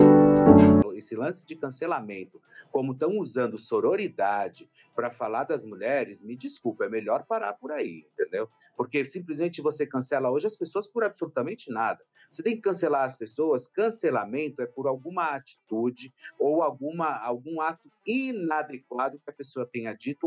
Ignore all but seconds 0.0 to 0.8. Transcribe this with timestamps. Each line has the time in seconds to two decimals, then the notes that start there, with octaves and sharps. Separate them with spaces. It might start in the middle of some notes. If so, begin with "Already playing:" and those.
Already playing: D3 G3 B3 F#4 A4
0.46 F#2 D3 A3 C#4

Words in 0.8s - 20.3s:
esse lance de cancelamento como estão usando sororidade para falar das mulheres, me desculpa, é melhor parar por aí, entendeu? Porque simplesmente você cancela hoje as pessoas por absolutamente nada. Você tem que cancelar as pessoas. Cancelamento é por alguma atitude ou alguma, algum ato inadequado que a pessoa tenha dito